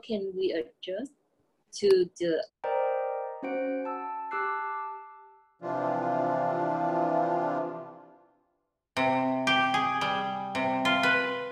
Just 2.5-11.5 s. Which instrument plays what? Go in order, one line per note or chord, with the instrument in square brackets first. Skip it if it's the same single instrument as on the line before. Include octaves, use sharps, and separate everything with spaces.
[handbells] A#4 C5 D5 D#5 G5 A#5
C#4 F#4 C5 F#5 D7
A5 E6
G4 A5 D6 E6 F#6 C7
[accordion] C3 E3 F3 D4 F4
[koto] C3
G4
G#4
G3
C3
F4
B4